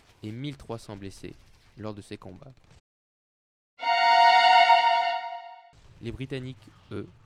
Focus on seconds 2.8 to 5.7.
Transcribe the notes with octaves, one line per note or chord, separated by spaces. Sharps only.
F5 F#5 A#5